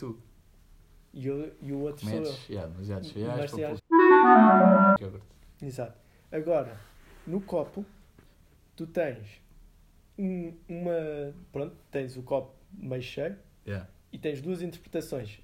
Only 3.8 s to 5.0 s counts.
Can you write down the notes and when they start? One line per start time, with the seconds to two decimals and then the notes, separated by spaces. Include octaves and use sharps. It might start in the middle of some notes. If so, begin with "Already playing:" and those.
3.92 E4
3.99 F#4
4.11 D4
4.24 B3
4.35 A3
4.48 G3
4.61 F#3
4.73 G3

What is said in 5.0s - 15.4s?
pouco iogurte. Exato. Agora, no copo, tu tens um- uma. Pronto, tens o copo meio cheio Yeah. e tens duas interpretações.